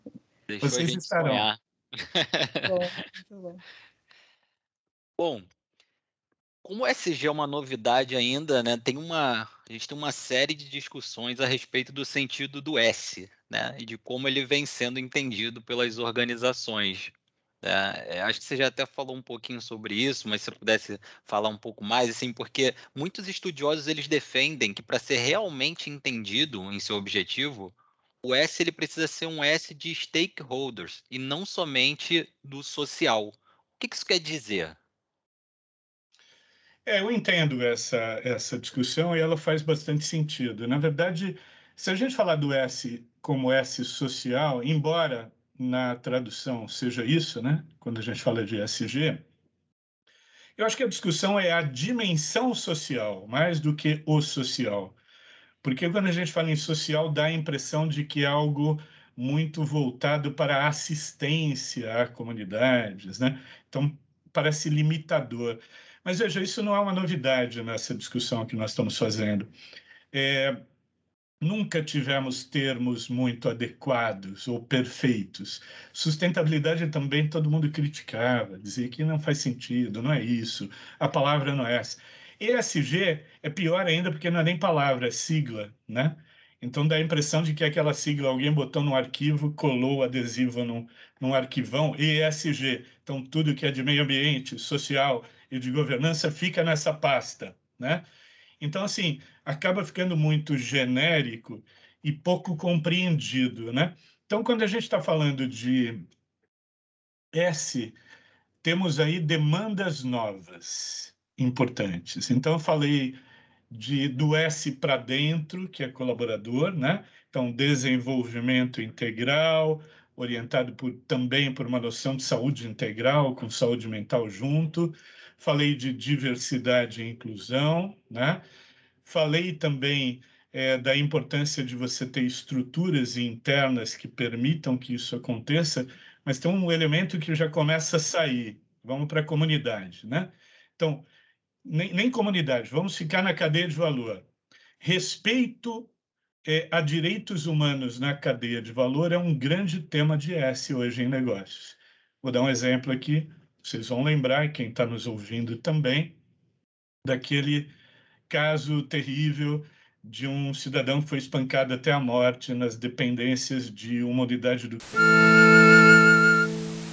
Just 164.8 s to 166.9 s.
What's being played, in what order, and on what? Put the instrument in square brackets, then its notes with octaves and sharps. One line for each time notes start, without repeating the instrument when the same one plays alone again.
[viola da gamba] E3 A3 A4 [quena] F6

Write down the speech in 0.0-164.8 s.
Deixa Vocês a gente estarão. sonhar. Bom, muito bom. Bom, como o SG é uma novidade ainda, né, tem uma, a gente tem uma série de discussões a respeito do sentido do S, né, e de como ele vem sendo entendido pelas organizações. É, é, acho que você já até falou um pouquinho sobre isso, mas se pudesse falar um pouco mais, assim, porque muitos estudiosos eles defendem que para ser realmente entendido em seu objetivo, o S ele precisa ser um S de stakeholders e não somente do social. O que, que isso quer dizer? É, eu entendo essa, essa discussão e ela faz bastante sentido. Na verdade, se a gente falar do S como S social, embora na tradução seja isso, né? Quando a gente fala de SG, eu acho que a discussão é a dimensão social, mais do que o social. Porque quando a gente fala em social, dá a impressão de que é algo muito voltado para assistência a comunidades, né? Então, parece limitador. Mas veja, isso não é uma novidade nessa discussão que nós estamos fazendo. É, nunca tivemos termos muito adequados ou perfeitos. Sustentabilidade também todo mundo criticava, dizia que não faz sentido, não é isso, a palavra não é essa. ESG é pior ainda porque não é nem palavra, é sigla, né? Então dá a impressão de que aquela sigla alguém botou no arquivo, colou o adesivo num, num arquivão, ESG. Então tudo que é de meio ambiente, social e de governança fica nessa pasta, né? Então, assim, acaba ficando muito genérico e pouco compreendido, né? Então, quando a gente está falando de S, temos aí demandas novas importantes. Então, eu falei de, do S para dentro, que é colaborador, né? Então, desenvolvimento integral, orientado por, também por uma noção de saúde integral, com saúde mental junto falei de diversidade e inclusão, né? falei também é, da importância de você ter estruturas internas que permitam que isso aconteça, mas tem um elemento que já começa a sair. Vamos para a comunidade, né? Então, nem, nem comunidade, vamos ficar na cadeia de valor. Respeito é, a direitos humanos na cadeia de valor é um grande tema de S hoje em negócios. Vou dar um exemplo aqui, vocês vão lembrar, quem está nos ouvindo também, daquele caso terrível de um cidadão que foi espancado até a morte nas dependências de uma unidade do